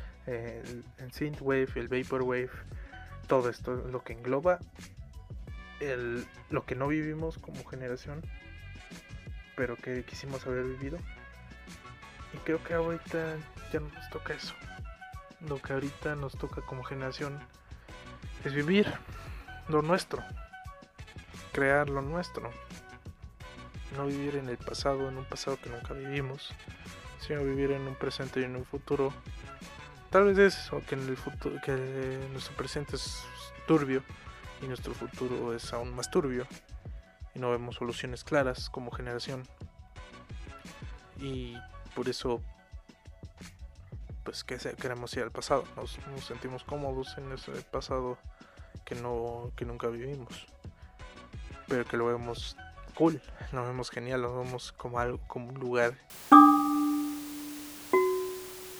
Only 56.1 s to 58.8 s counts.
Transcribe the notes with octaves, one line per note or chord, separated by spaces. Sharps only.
D4 G5 D6 D#6
F#4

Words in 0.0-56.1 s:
el, el synthwave, el vaporwave, todo esto lo que engloba el, lo que no vivimos como generación, pero que quisimos haber vivido. Y creo que ahorita ya no nos toca eso. Lo que ahorita nos toca como generación es vivir lo nuestro, crear lo nuestro. No vivir en el pasado, en un pasado que nunca vivimos, sino vivir en un presente y en un futuro Tal vez es eso, que en el futuro, que nuestro presente es turbio y nuestro futuro es aún más turbio y no vemos soluciones claras como generación. Y por eso pues que queremos ir al pasado, nos, sentimos cómodos en ese pasado que no que nunca vivimos. Pero que lo vemos cool, lo vemos genial, lo vemos como algo como un lugar